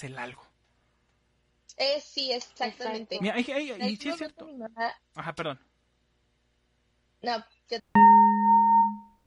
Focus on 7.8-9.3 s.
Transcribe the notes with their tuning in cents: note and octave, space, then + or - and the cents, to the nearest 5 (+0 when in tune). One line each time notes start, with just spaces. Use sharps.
G#3 +0 A#5 -25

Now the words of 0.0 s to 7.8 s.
el algo. Eh, sí, exactamente. Exacto. Mira, hay- hay- En y sí es cierto. Ajá, perdón. No, yo